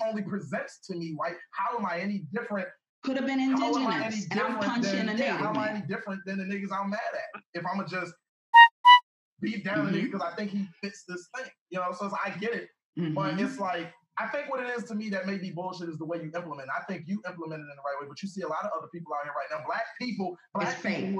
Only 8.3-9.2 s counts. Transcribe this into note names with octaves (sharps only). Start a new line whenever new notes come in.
A#5
B5